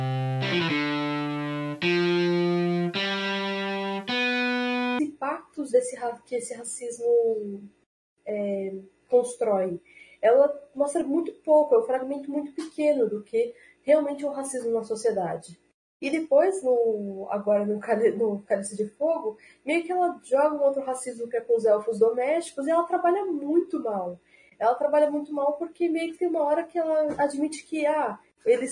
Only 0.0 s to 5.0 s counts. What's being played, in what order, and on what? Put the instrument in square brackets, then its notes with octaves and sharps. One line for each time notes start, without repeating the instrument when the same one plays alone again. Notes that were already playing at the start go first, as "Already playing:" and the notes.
Already playing: [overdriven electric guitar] C3
G3
F3
E3
D3
F3
G3
B3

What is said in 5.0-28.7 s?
impactos desse que esse racismo é, constrói. Ela mostra muito pouco, é um fragmento muito pequeno do que realmente é o racismo na sociedade. E depois, no, agora no, no Cálice de Fogo, meio que ela joga um outro racismo que é com os elfos domésticos e ela trabalha muito mal. Ela trabalha muito mal porque meio que tem uma hora que ela admite que, ah, eles